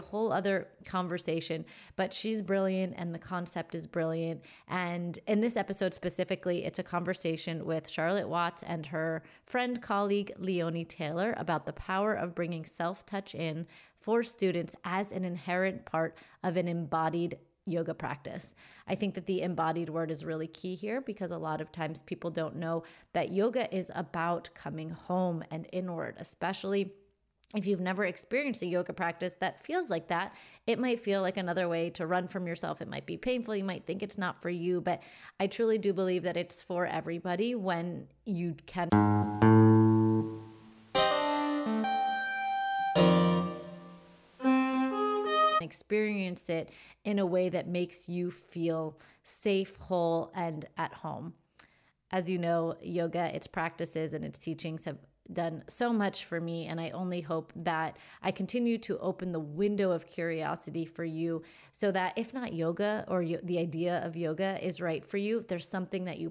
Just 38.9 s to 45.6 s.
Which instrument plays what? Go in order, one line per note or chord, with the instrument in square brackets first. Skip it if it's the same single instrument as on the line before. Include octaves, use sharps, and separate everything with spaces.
[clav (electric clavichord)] G#2
A2
[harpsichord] C4 D#5 [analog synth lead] G4
[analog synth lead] D4
A3
G5
[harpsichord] F2 D#3 [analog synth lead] D5
[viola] C4
G#4
D#5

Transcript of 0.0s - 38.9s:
whole other conversation, but she's brilliant and the concept is brilliant. And in this episode specifically, it's a conversation with Charlotte Watts and her friend, colleague Leonie Taylor about the power of bringing self touch in for students as an inherent part of an embodied yoga practice. I think that the embodied word is really key here because a lot of times people don't know that yoga is about coming home and inward, especially if you've never experienced a yoga practice that feels like that, it might feel like another way to run from yourself. It might be painful. You might think it's not for you, but I truly do believe that it's for everybody when you can